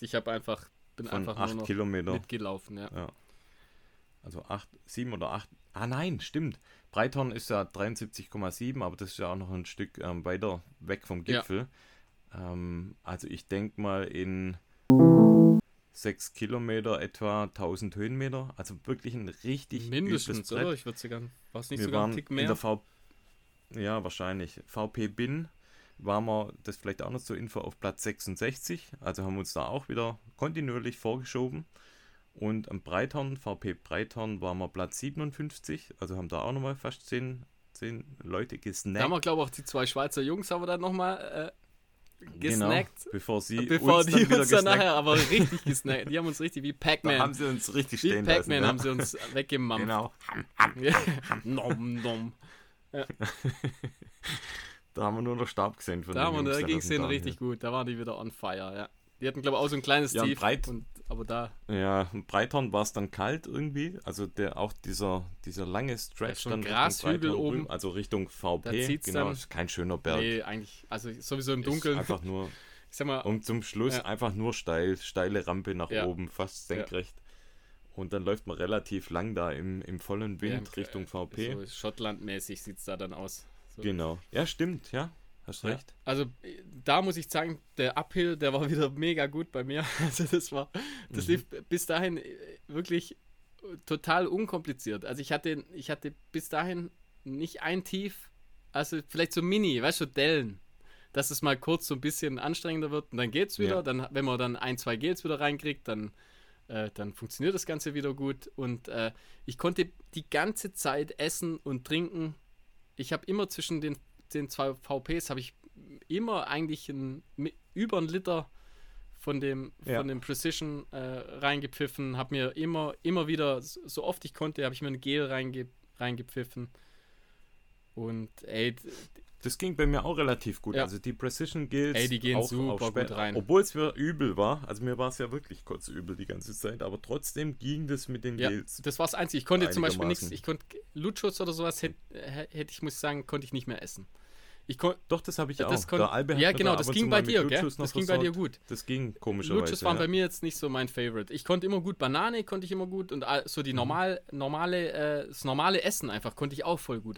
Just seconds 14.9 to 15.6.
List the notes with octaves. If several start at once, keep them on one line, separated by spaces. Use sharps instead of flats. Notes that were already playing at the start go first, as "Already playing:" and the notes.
Already playing: C3
E3
A3
E3